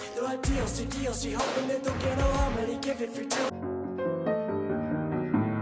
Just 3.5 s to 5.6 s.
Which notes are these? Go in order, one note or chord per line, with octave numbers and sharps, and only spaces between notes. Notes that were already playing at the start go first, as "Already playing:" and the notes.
Already playing: F#1
F#2
F#2
C5
E3
A3 D#5
G2
D#2
D#3
B1
A2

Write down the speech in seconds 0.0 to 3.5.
Though I DLC, DLC, hoping that they'll get a lot money, give it free till